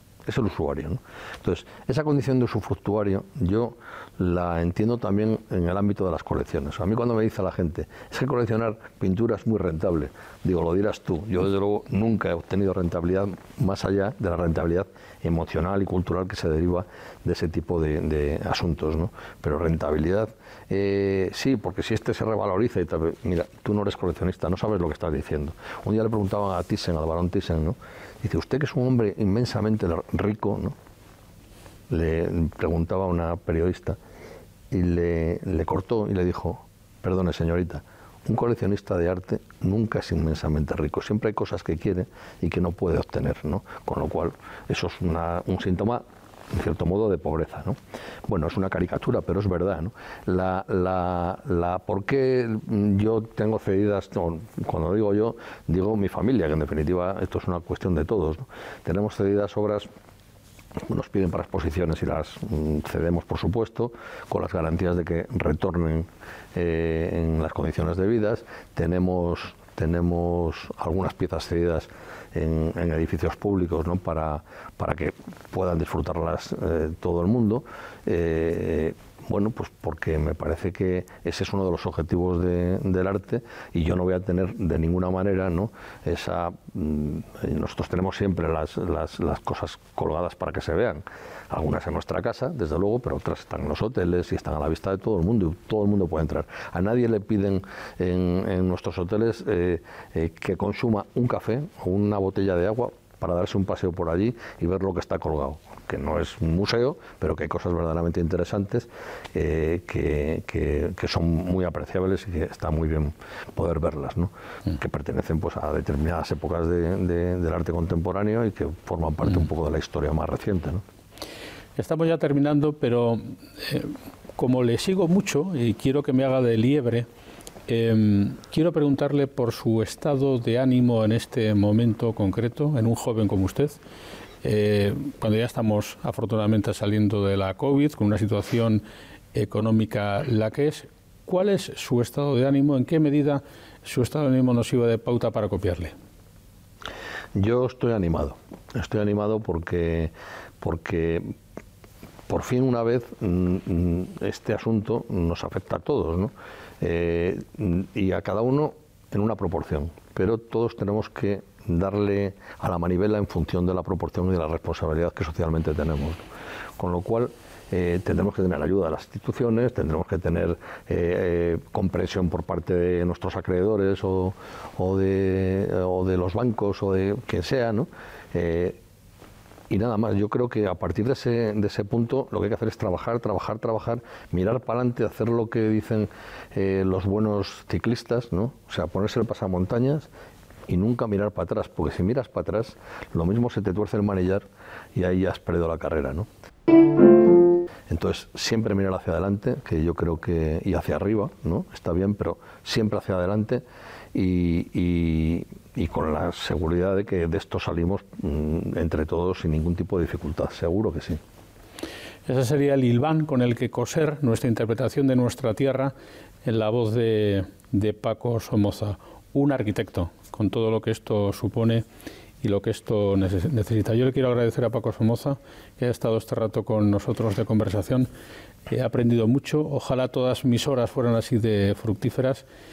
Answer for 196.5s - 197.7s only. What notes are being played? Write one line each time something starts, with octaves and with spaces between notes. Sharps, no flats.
D3 E4
A3 C4 F4
F3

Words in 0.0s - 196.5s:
Es el usuario. Entonces, esa condición de usufructuario yo la entiendo también en el ámbito de las colecciones. A mí cuando me dice la gente, es que coleccionar pintura es muy rentable, digo, lo dirás tú. Yo desde luego nunca he obtenido rentabilidad más allá de la rentabilidad emocional y cultural que se deriva de ese tipo de, asuntos. ¿no? Pero rentabilidad, eh, sí, porque si este se revaloriza y tal, mira, tú no eres coleccionista, no sabes lo que estás diciendo. Un día le preguntaba a Thyssen, al barón Thyssen, ¿no? Dice, usted que es un hombre inmensamente rico, ¿no? Le preguntaba a una periodista, y le, le cortó y le dijo, perdone señorita, un coleccionista de arte nunca es inmensamente rico, siempre hay cosas que quiere y que no puede obtener, ¿no? Con lo cual, eso es un síntoma en cierto modo de pobreza, ¿no? Bueno, es una caricatura, pero es verdad, ¿no? La, la, la, ¿Por qué yo tengo cedidas, cuando digo yo, digo mi familia, que en definitiva esto es una cuestión de todos, Tenemos cedidas obras nos piden para exposiciones y las mm, cedemos, por supuesto, con las garantías de que retornen eh, en las condiciones debidas. Tenemos, tenemos algunas piezas cedidas en, edificios públicos ¿no? para, para que puedan disfrutarlas eh, todo el mundo. Eh, bueno, pues porque me parece que ese es uno de los objetivos del arte y yo no voy a tener de ninguna manera, ¿no? Esa, mm, nosotros tenemos siempre las, cosas colgadas para que se vean, algunas en nuestra casa, desde luego, pero otras están en los hoteles y están a la vista de todo el mundo y todo el mundo puede entrar. A nadie le piden en, en nuestros hoteles eh, eh, que consuma un café o una botella de agua para darse un paseo por allí y ver lo que está colgado, que no es un museo, pero que hay cosas verdaderamente interesantes eh, que, que, son muy apreciables y que está muy bien poder verlas, ¿no? Mm. que pertenecen pues, a determinadas épocas de, del arte contemporáneo y que forman parte un mm. poco de la historia más reciente. ¿no? Estamos ya terminando, pero eh, como le sigo mucho y quiero que me haga de liebre, Em, quiero preguntarle por su estado de ánimo en este momento concreto, en un joven como usted, eh, cuando ya estamos afortunadamente saliendo de la COVID, con una situación económica la que es. ¿Cuál es su estado de ánimo? ¿En qué medida su estado de ánimo nos iba de pauta para copiarle? Yo estoy animado. Estoy animado porque, porque por fin una vez mm, este asunto nos afecta a todos, ¿no? Eh, y a cada uno en una proporción, pero todos tenemos que darle a la manivela en función de la proporción y de la responsabilidad que socialmente tenemos. Con lo cual, eh, tendremos que tener ayuda de las instituciones, tendremos que tener eh, comprensión por parte de nuestros acreedores o, de, o, de, los bancos o de quien sea, ¿no? y nada más. Yo creo que a partir de ese, de ese punto lo que hay que hacer es trabajar, trabajar, trabajar, mirar para adelante, hacer lo que dicen eh, los buenos ciclistas, ¿no? O sea, ponerse el pasamontañas y nunca mirar para atrás, porque si miras para atrás, lo mismo se te tuerce el manillar y ahí ya has perdido la carrera, ¿no?